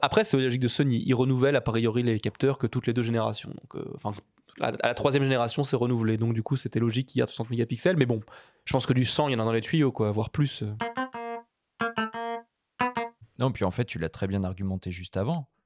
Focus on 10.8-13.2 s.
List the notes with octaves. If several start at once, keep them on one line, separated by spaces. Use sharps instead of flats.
A#3
C4
A#3
A#3
A3
A#3
B3
A#3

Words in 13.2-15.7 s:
Non, puis en fait, tu l'as très bien argumenté juste avant.